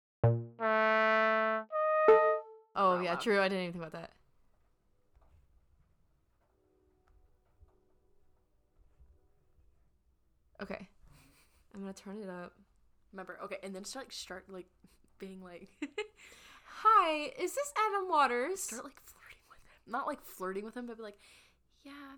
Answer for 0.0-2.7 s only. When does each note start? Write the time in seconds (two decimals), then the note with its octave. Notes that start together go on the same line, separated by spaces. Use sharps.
0.24 A#2
0.62 A3
1.73 D#5
2.08 A4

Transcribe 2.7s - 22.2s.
Name. Oh out yeah, true. I didn't even think about that. Okay, I'm gonna turn it up. Remember. Okay, and then start like start like being like Hi, is this Adam Waters? start like flirting with him. Not like flirting with him, but be like, yeah,